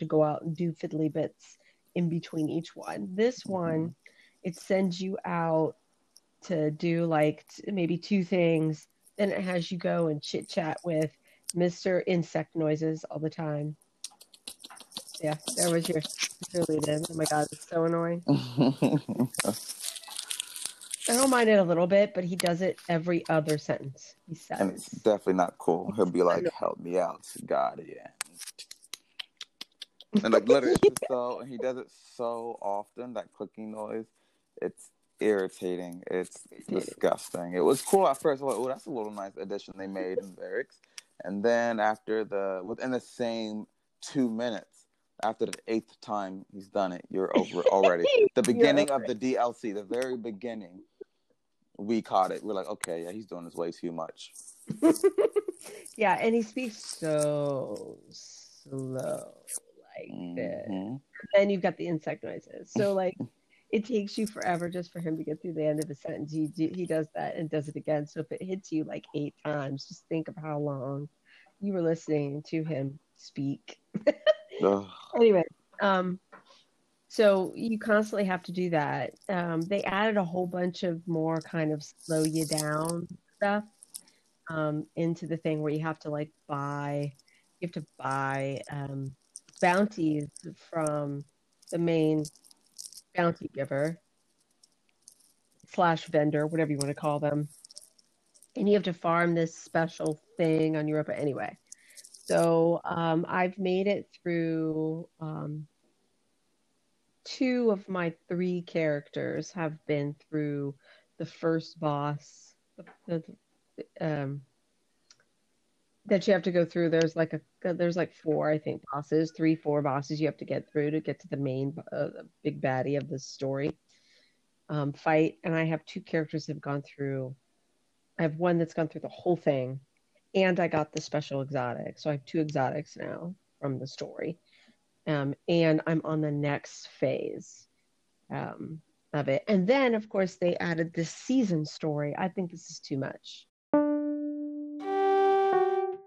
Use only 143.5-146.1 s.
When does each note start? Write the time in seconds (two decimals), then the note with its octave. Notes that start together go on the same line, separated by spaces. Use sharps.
143.74 D4
144.85 G4
145.53 F#4